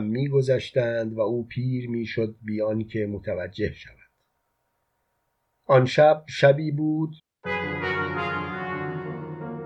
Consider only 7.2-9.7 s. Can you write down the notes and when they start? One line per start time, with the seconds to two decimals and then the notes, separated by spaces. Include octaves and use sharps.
7.45 F#2 G#4 B4
7.63 D3 F3
7.81 F#2 F#4 A#4
7.98 D3 F3
8.16 F#2 F4 G#4
8.33 D3 F3
8.51 F#2 F#4
8.69 D3 F3
8.87 D#3
9.05 F#3 A#3 F4
9.21 D#3
9.40 F#3 A#3 F4